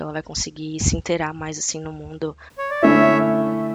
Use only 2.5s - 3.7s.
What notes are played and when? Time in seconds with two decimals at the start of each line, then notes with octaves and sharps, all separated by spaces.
2.58 C#5
2.70 D5
2.82 D3 A3 C#4 E4 C#5 E5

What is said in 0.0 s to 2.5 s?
Ela vai conseguir se inteirar mais assim no mundo.